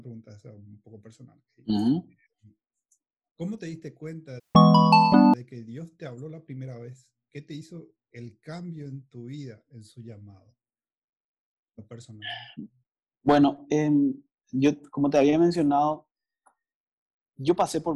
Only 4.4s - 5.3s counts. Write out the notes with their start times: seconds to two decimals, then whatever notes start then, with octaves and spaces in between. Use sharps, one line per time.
4.55 E3 G#3 B3 C#6
4.74 B5
4.92 A5
5.12 G3 B3 D4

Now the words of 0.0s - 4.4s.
pregunta un poco personal. ¿Cómo te diste cuenta